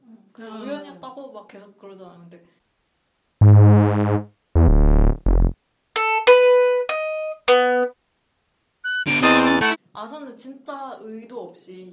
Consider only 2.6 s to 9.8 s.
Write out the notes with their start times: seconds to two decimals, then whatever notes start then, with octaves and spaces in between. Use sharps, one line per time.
3.41 G#2
4.55 E2
4.68 D1
5.26 F1
5.96 A4
6.27 B4
6.89 D#5
7.48 B3
8.84 F#6
9.07 D3 B3 D7
9.23 E2 C4 D#5 A6
9.45 A6
9.61 A3 E4 E5 F#5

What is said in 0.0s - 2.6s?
그래 음. 우연이었다고 막 계속 그러잖아. 근데